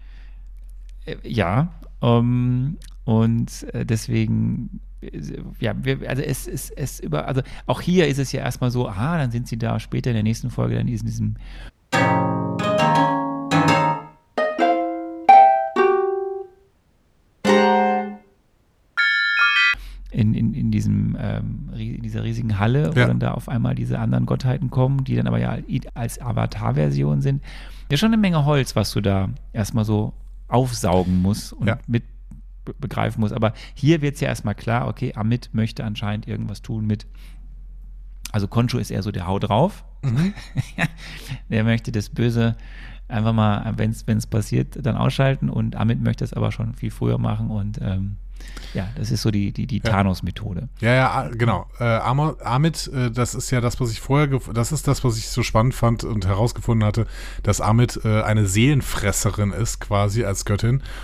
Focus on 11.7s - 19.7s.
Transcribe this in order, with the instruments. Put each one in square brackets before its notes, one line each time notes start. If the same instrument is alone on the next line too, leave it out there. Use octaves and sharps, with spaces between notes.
[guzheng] F2 A2 C3 C#4 D#4 G4
G#3 D#5
D#3 A#3 C4
C#4
G2 D#3 E3 C4 G#5
D#4 G#4 A4 C#5 F5
[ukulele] D#5
E4 C5 F5
E5 G5
F#4 G4
[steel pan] G#3 G4 [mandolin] D4 F#5 A#5 [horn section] C5
[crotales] F6 G#6 A6 C#7
D6 F6 D#7
G6 G#6 B6 D#7 G7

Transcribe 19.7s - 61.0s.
in, in, in diesem ähm, in dieser riesigen Halle, wo Ja. dann da auf einmal diese anderen Gottheiten kommen, die dann aber ja als Avatar-Version sind. Ja, schon eine Menge Holz, was du da erstmal so aufsaugen musst und Ja. mit be begreifen muss. Aber hier wird es ja erstmal klar, okay, Amit möchte anscheinend irgendwas tun mit. Also Koncho ist eher so der Hau drauf. Mhm. der möchte das Böse einfach mal, wenn es passiert, dann ausschalten und Amit möchte es aber schon viel früher machen und ähm, ja, das ist so die, die, die Ja. Thanos-Methode. Ja, ja, ah, genau. Äh, Amit, äh, das ist ja das, was ich vorher, das ist das, was ich so spannend fand und herausgefunden hatte, dass Amit äh, eine Seelenfresserin ist, quasi als Göttin.